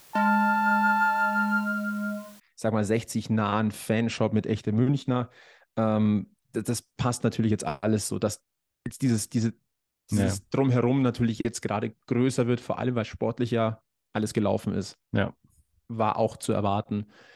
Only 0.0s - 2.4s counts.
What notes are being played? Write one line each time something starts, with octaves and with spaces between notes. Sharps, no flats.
G#3 A5 F6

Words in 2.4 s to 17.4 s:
sag mal, 60 nahen Fanshop mit echte Münchner. Ähm, das, das, passt natürlich jetzt alles so, dass jetzt dieses, diese, dieses ja. Drumherum natürlich jetzt gerade größer wird, vor allem weil sportlich ja alles gelaufen ist. Ja. War auch zu erwarten.